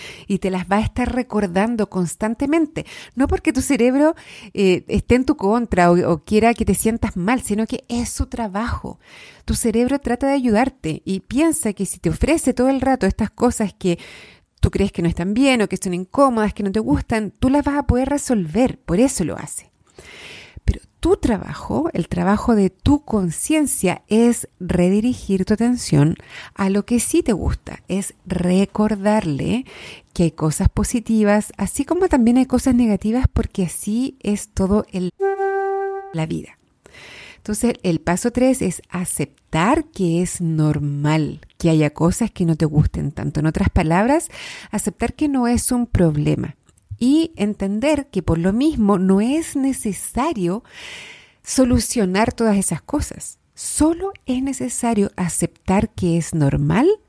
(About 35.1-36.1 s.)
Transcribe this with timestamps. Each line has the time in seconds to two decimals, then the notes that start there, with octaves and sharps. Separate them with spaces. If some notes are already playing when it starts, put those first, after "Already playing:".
35.20 G4
35.38 G4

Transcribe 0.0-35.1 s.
y te las va a estar recordando constantemente. No porque tu cerebro eh, esté en tu contra o, quiera que te sientas mal, sino que es su trabajo. Tu cerebro trata de ayudarte y piensa que si te ofrece todo el rato estas cosas que tú crees que no están bien o que son incómodas, que no te gustan, tú las vas a poder resolver. Por eso lo hace tu trabajo, el trabajo de tu conciencia es redirigir tu atención a lo que sí te gusta, es recordarle que hay cosas positivas, así como también hay cosas negativas, porque así es todo en